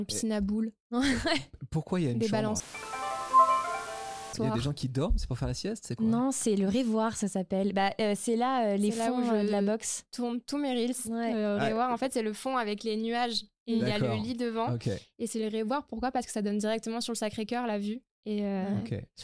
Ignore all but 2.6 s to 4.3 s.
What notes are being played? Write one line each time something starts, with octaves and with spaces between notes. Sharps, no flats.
A4 D6
E6
C4 G5
D5
F4 E5
D5
C4 C5
E5
F4 D5
A3 F5
G5
A3
A3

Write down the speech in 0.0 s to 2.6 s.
une piscine à boules. Pourquoi il y a une Des chambre?